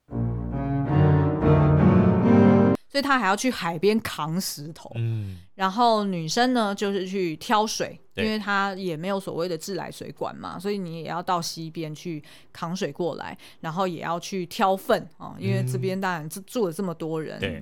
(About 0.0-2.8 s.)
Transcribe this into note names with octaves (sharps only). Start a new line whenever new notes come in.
A#1
C#3
F#2 D3 D#3
B1 F2 D3 D#3 A3
G2 A#2 F3 F#3 G#3 A3
G#2 B2 D3 G3 A#3 C4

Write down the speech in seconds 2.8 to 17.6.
所以他还要去海边扛石头，嗯，然后女生呢就是去挑水，因为她也没有所谓的自来水管嘛，所以你也要到溪边去扛水过来，然后也要去挑粪啊，因为这边当然住了这么多人，对。